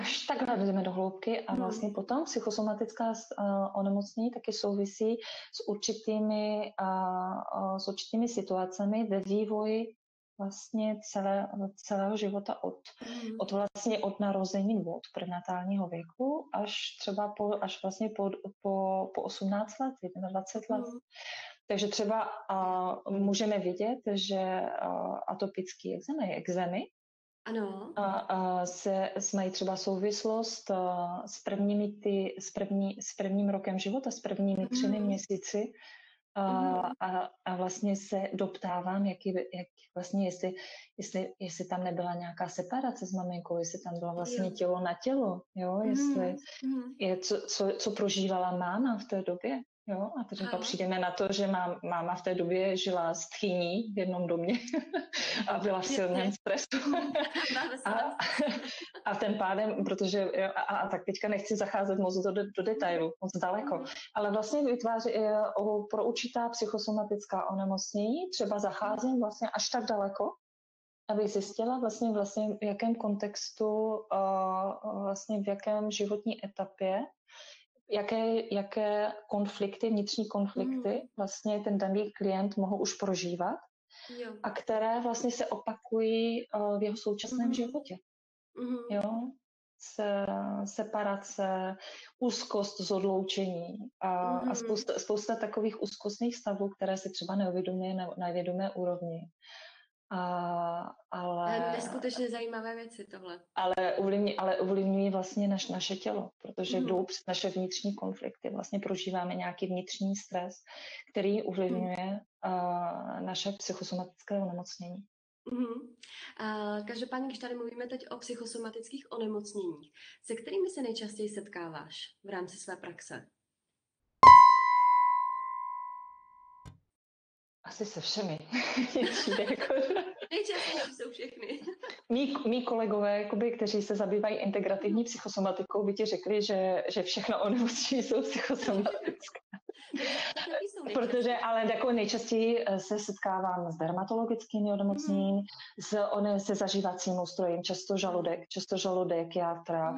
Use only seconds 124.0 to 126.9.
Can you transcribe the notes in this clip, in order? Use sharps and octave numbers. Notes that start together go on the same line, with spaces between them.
B5 C6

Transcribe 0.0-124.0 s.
Až takhle jdeme do hloubky a mm. vlastně potom psychosomatická uh, onemocnění taky souvisí s určitými, uh, uh, s určitými situacemi ve vývoji vlastně celé, celého života od, mm. od vlastně od narození nebo od prenatálního věku až třeba po, až vlastně po, po, po 18 let, 21 let. Mm. Takže třeba a, můžeme vidět, že a, atopický exémy, exémy ano. A, a se, mají třeba souvislost a, s, prvními ty, s, první, s prvním rokem života, s prvními třemi mm. měsíci a, a, a vlastně se doptávám, jaký, jak vlastně jestli, jestli, jestli tam nebyla nějaká separace s maminkou, jestli tam byla vlastně tělo na tělo, jo, jestli mm. je, co, co, co prožívala máma v té době. Jo, a teď pak přijdeme na to, že má, máma v té době žila s tchyní v jednom domě a byla v silném stresu. a, a ten pádem, protože, a, a tak teďka nechci zacházet moc do, do detailu, moc daleko, mhm. ale vlastně vytváří o, pro určitá psychosomatická onemocnění, třeba zacházím vlastně až tak daleko, abych zjistila vlastně, vlastně v jakém kontextu, uh, vlastně v jakém životní etapě jaké, jaké konflikty, vnitřní konflikty mm. vlastně ten daný klient mohl už prožívat jo. a které vlastně se opakují uh, v jeho současném mm. životě. Mm. Jo? Se, separace, úzkost z odloučení a, mm. a mm-hmm. spousta, spousta takových úzkostných stavů, které se třeba neuvědomuje na, na vědomé úrovni. A, ale... Neskutečně zajímavé věci tohle. Ale ovlivňují, ale ovlivňují vlastně naš, naše tělo, protože mm. jdou přes naše vnitřní konflikty. Vlastně prožíváme nějaký vnitřní stres, který ovlivňuje mm. uh, naše psychosomatické onemocnění. Mm-hmm. Uh, každopádně, když tady mluvíme teď o psychosomatických onemocněních, se kterými se nejčastěji setkáváš v rámci své praxe?